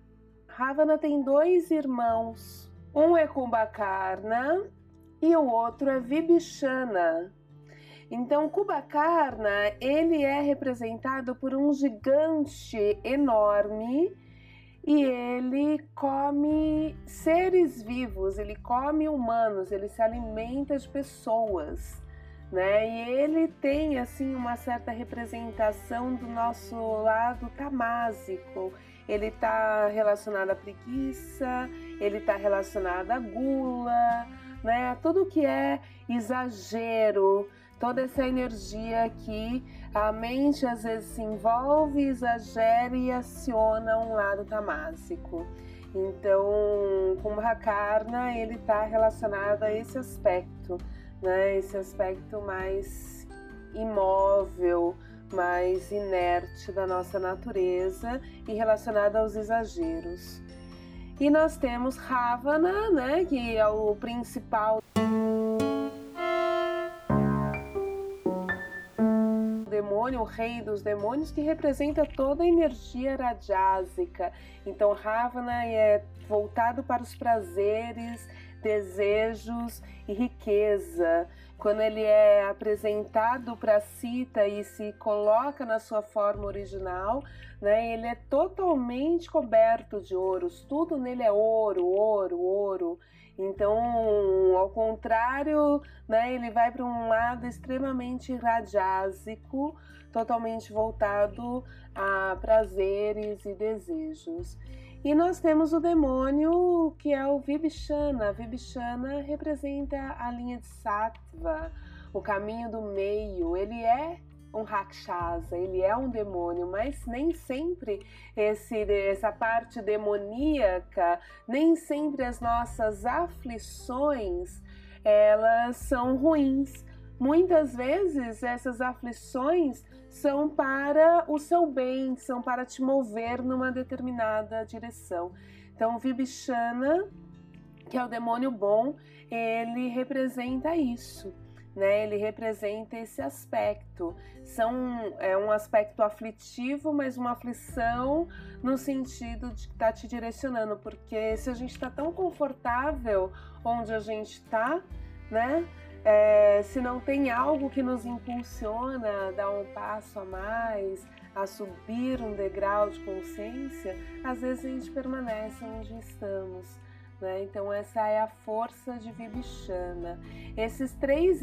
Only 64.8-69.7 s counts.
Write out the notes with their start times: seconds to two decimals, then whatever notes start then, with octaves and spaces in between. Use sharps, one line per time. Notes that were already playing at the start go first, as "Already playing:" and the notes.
64.96 A3
65.60 C#4
66.16 F4 E5
67.10 C#2
67.54 D7
67.75 G4
68.26 F#3
68.49 A6
68.98 A3